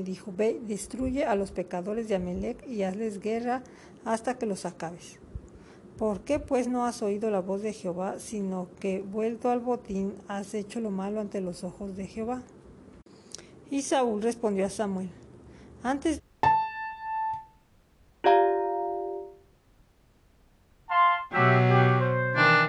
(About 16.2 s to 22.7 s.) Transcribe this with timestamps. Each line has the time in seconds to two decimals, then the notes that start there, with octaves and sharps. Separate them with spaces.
16.43 A5
18.24 F4 G4 D5 F5 A#5
20.90 F5 A5 C6
21.32 B2 F#3 G4 E5
21.69 G4
22.00 C5
22.35 D#3 E3 D4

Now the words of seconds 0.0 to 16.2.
dijo, Ve, destruye a los pecadores de Amelec y hazles guerra hasta que los acabes. ¿Por qué pues no has oído la voz de Jehová, sino que, vuelto al botín, has hecho lo malo ante los ojos de Jehová? Y Saúl respondió a Samuel, Antes